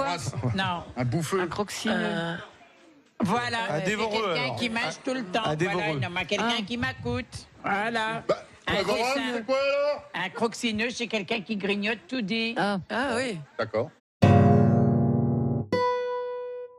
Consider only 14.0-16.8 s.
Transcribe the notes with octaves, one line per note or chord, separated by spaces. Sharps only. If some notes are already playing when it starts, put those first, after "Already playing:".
E2 G2 A#2 C#3
B4